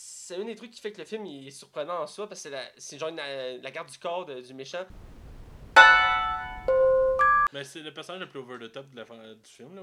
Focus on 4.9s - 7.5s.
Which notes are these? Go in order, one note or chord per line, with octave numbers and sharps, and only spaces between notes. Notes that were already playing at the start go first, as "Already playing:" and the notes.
F#5 A5 B5 E6
C5
D6 G#6